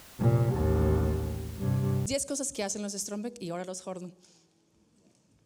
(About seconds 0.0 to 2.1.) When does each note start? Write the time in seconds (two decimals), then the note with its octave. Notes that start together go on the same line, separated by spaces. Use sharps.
0.19 F1 A#2
0.54 A1 D#2
1.58 G2 C3